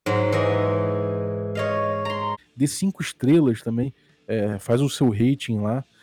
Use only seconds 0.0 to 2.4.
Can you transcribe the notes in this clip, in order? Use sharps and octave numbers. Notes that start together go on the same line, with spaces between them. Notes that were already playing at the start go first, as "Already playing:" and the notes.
G#2 F#3
E3 G#4 D#5
C#5 D#5 F5
A#5 C6